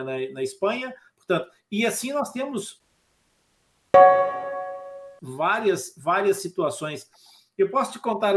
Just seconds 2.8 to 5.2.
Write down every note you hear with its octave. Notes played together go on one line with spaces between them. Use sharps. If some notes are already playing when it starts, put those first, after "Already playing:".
C#5 F#5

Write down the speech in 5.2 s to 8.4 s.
várias, várias situações. Eu posso te contar